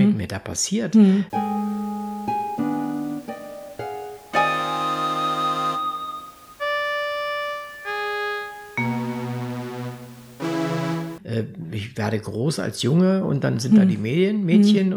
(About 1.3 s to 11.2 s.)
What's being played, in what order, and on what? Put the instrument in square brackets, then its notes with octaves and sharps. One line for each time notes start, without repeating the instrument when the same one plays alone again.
[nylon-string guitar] G#3 A4 G5 G#5
G4 G#4 G#5
D#3 B3 D4
D5 D#5 G5
G#4 F5 F#5
[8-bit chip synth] D#3 C4 F4 [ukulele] D#4 D5 G#5 [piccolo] D#6
[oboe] D5
G#4
[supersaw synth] B2 [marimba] A#3
[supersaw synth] C#3 E3 E4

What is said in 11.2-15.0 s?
Äh, ich werde groß als Junge und dann sind mhm. da die Medien, Mädchen mhm.